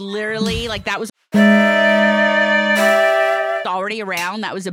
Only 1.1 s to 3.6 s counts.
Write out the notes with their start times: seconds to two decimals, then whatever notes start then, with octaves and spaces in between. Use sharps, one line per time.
1.34 G#3 D#4 D5 E5
2.77 G4 E5